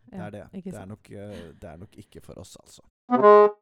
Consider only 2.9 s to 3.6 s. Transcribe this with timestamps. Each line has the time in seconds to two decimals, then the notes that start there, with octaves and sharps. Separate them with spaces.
3.11 B3
3.16 C3
3.22 G#3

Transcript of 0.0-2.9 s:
Det er det. Det er, nok, eh, det er nok ikke for oss, altså.